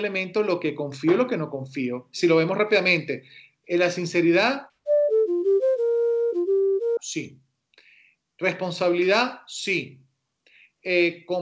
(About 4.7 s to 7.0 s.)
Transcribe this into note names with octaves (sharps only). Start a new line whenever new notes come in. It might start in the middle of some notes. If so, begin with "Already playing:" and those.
D5
A4
F4
G4
C5
A#4
F4
G4
A#4